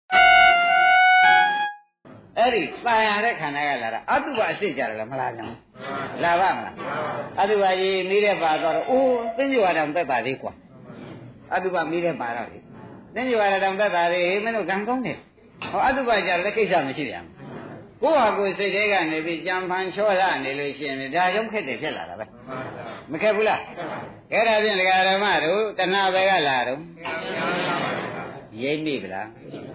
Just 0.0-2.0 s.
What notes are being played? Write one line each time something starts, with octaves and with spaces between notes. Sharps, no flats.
F5 F#5
F#5
G#5